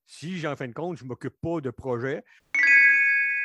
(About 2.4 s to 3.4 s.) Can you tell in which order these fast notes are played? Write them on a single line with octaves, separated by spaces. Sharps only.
C#7 B6 G#6 D#7